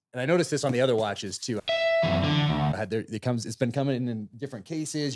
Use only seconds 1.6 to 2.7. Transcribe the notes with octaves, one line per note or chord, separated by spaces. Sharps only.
E5
F#2 E3
D3
D2